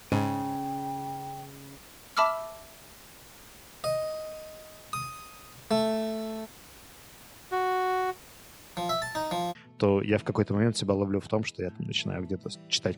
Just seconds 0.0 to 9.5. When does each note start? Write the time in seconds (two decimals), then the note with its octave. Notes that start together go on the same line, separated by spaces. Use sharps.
0.12 G#2 C#3 G5
2.17 E5 A5 B5 D6 E6 F6
3.84 D#5
4.93 D#6
5.71 A3
7.52 F#4
8.77 F3
8.89 E5
9.02 A5
9.15 D#4
9.31 F3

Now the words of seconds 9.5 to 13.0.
то я в какой-то момент себя ловлю в том, что я там начинаю где-то читать